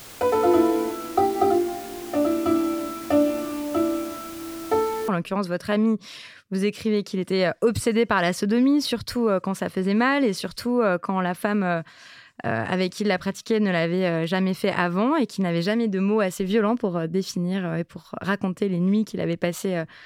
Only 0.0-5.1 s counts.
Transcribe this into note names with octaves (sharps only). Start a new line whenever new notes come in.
B4
A4
F4
E4
G4
G4
F4
D4
E4
E4
D4
E4
A4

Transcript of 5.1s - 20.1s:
En l'occurrence, votre ami, vous écrivez qu'il était obsédé obsédé par la sodomie, surtout euh, quand ça faisait mal et surtout euh, quand la femme euh, avec qui il la pratiquait ne l'avait jamais fait avant et qui n'avait jamais de mots assez violents pour définir et pour raconter les nuits qu'il avait passées